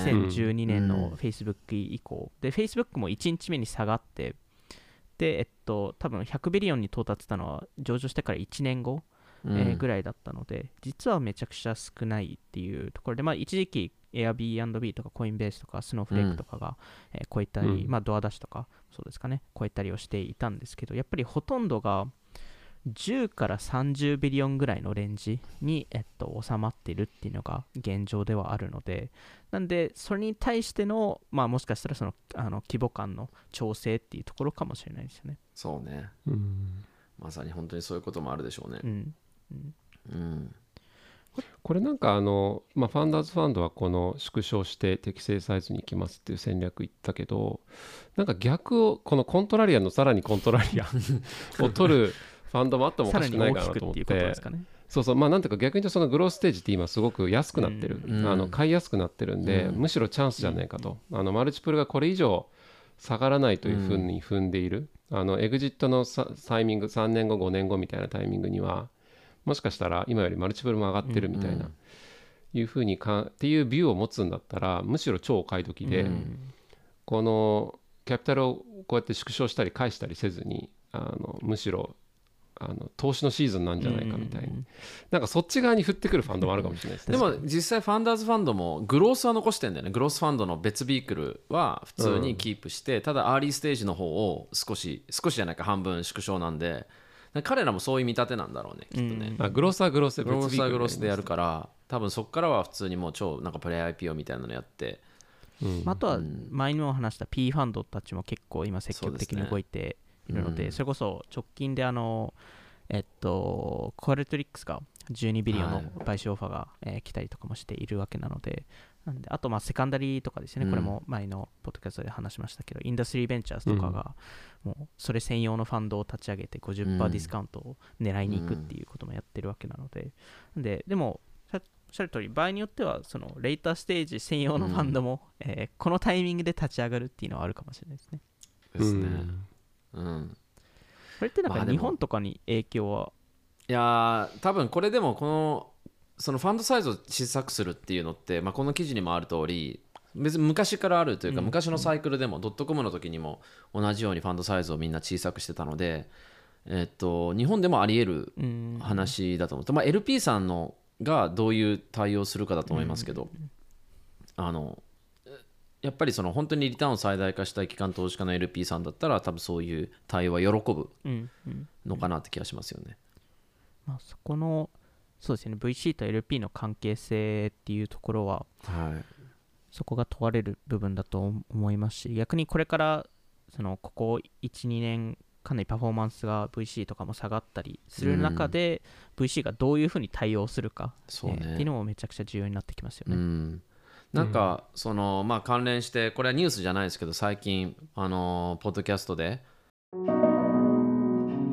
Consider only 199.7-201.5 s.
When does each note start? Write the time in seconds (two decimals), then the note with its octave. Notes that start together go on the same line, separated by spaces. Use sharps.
199.93 F#3
200.08 B2 D#4 F#4
200.23 B2 B3 D#4
200.38 F#3 B3 D#4
200.54 B2 G#3
200.70 F#3
200.84 B2
201.00 F#3
201.16 F#3
201.31 C#3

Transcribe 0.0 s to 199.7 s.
2012年うんの Facebook 以降、で Facebook も1日目に下がって でえっと多分100ビリオンに到達したのは上場してから1年後、うん。えーぐらいだったので実はめちゃくちゃ少ないっていうところで、まあ、一時期 Airbnb とかコインベースとかスノーフレークとかが、えー超えたり、うん。まあ、ドアダッシュとかそうですかね超えたりをしていたんですけどやっぱりほとんどが 10から30ビリオンぐらいのレンジに、えっと、収まっているっていうのが現状ではあるので なんでそれに対しての、まあ、もしかしたらそのあの規模感の調整っていうところかもしれないですよね。そうね。うんまさに本当にそういうこともあるでしょうねう。んうん。これなんかあの、まあ、ファンダーズファンドはこの縮小して適正サイズに行きますっていう戦略言ったけどなんか逆をこのコントラリアンのさらにコントラリアンを取るファンドもあってもおかしくないかなと思って。そうそうまあなんていうか逆に言う。とそのグロースステージって今す。ごく安くなってる、うん。あの買いやすくなってるんで、うん。むしろチャンスじゃないかと、あのマルチプルがこれ以上 下がらないというふうに踏んでいる、あのエグジットのさタイミング3年後5年後みたいなタイミングには もしかしたら今よりマルチプルも上がってるみたいな、うん。いうふうにかっていうビューを持つんだったらむしろ超買い時で、うん。このキャピタルをこうやって縮小したり返したりせずにあのむしろあの投資のシーズンなんじゃないかみたいに、なんかそっち側に振ってくるファンドもあるかもしれないですね。でも実際ファンダーズファンドもグロースは残してんだよね。グロースファンドの別ビークルは普通にキープして、ただアーリーステージの方を少し少しじゃないか半分縮小なんで 彼らもそういう見立てなんだろうねきっとね、あグロースはグロースでグロースはグロースでやるるから多分そこからは普通にもう超なんかプレイ IPO みたいなのやって。まああとは前にも話した P ファンドたちも結構今積極的に動いて いるので、うん。それこそ直近であの、えっと、コアルトリックスが 12ビリオンのはい。買収オファーが、えー来たりとかもしているわけなので、なんであとまあセカンダリーとかですね、うん。これも前のポッドキャストで話しましたけど、インダストリーベンチャーズとかが、もうそれ専用のファンドを立ち上げて50%うんディスカウントを狙いに行くっていうこともやってるわけなので、ででも、さおっしゃる通り、場合によっては、そのレーターステージ専用のファンドも、えーこのタイミングで立ち上がるっていうのはあるかもしれないですね。ですね。うん、これってなんまあでも。か日本とかに影響は、いやー多分これでもこのそのファンドサイズを小さくするっていうのって、まあ、この記事にもある通り別に昔からあるというか、昔のサイクルでもドットコムの時にも同じようにファンドサイズをみんな小さくしてたので、えっと日本でもあり得うん。る話だと思って、まあ、LP さんのがどういう対応するかだと思いますけど、あの やっぱりその本当にリターンを最大化したい機関投資家の LP さんだったら多分そういう対応は喜ぶうんうん。のかなって気がしますよね。まあ、そこの、そうですね、VC と LP の関係性っていうところは、はい。そこが問われる部分だと思いますし、逆にこれから、そのここ1、2年、かなりパフォーマンスが VC とかも下がったりする中で、VC がどういうふうに対応するか、そうね。えーっていうのもめちゃくちゃ重要になってきますよね。うん、なんか、そのまあ関連してこれはニュースじゃないですけど最近あのポッドキャストで